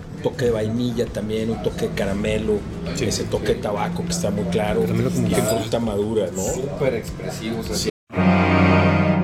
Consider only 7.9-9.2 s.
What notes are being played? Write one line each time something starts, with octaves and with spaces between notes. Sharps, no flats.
F#2 D#3 F3 G3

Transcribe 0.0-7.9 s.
toque de vainilla también, un toque de caramelo, Sí, ese toque de tabaco que está muy claro Caramelo como y que- fruta madura, ¿no? Súper expresivos, así Sí.